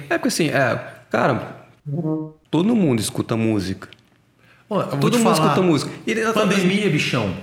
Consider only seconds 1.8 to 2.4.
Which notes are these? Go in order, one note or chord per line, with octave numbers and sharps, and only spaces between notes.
D3
C#3
F3
D#3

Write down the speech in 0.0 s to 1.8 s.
É porque assim, é, cara,